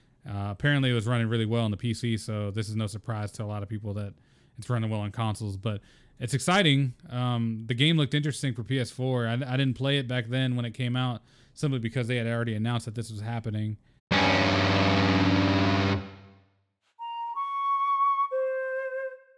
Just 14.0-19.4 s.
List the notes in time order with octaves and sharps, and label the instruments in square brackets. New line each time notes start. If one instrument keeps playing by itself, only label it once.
[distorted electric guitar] G2 C#4
[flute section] A#5
C#6
C5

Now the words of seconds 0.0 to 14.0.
Uh, apparently, it was running really well on the PC, so this is no surprise to a lot of people that it's running well on consoles. But it's exciting. Um, the game looked interesting for PS4. I, I, didn't play it back then when it came out, simply because they had already announced that this was happening,